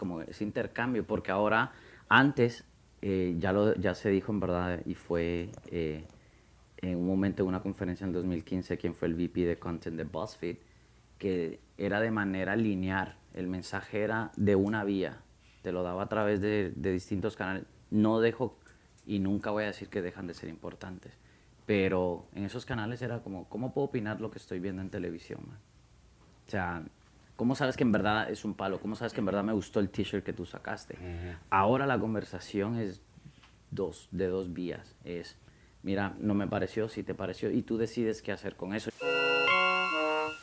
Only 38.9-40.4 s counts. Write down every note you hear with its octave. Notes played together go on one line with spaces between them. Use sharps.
C#3 E3 B4 F6 E7
F#3 C#5 C6 C#6
D#3 D#4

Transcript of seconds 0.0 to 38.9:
Como ese intercambio. Porque ahora, antes, eh, ya, lo, ya se dijo en verdad y fue eh, en un momento en una conferencia en 2015 quien fue el VP de Content de BuzzFeed, que era de manera lineal, el mensaje era de una vía, te lo daba a través de, de distintos canales. No dejo y nunca voy a decir que dejan de ser importantes, pero en esos canales era como, ¿cómo puedo opinar lo que estoy viendo en televisión? man? O sea, ¿cómo sabes que en verdad es un palo? ¿Cómo sabes que en verdad me gustó el t-shirt que tú sacaste? Ahora la conversación es dos, de dos vías. Es, mira, no me pareció, si te pareció, y tú decides qué hacer con eso.